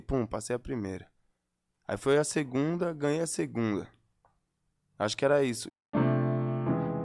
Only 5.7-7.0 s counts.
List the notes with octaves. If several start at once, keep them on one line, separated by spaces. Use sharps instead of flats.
C3 F3 A3 D4
F2 C#3 E3 G#3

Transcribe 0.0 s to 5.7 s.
Pum, passei a primeira. Aí foi a segunda, ganhei a segunda. Acho que era isso.